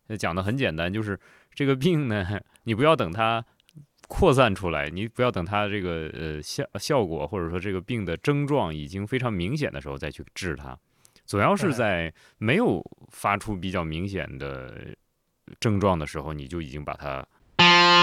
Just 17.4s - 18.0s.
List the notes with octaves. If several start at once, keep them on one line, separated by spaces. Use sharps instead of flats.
F3